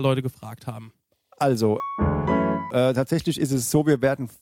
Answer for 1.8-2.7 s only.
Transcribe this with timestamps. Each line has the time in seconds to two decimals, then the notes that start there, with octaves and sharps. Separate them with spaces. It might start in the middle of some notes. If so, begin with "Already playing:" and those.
Already playing: C#6
1.98 E1 D2 D3 G#3
2.27 F#2 E3 A3 C#4 B5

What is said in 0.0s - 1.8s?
Leute gefragt haben. Also,